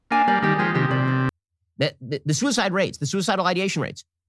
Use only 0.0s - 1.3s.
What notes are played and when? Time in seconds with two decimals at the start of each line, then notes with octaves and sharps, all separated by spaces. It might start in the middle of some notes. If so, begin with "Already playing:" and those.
0.11 A#3 D4 G#5
0.28 G3 A#3 D5
0.42 D#3 G3 G4
0.59 F3 G#3 G4
0.75 C3 D#3 G4
0.90 C3 D5
1.08 D5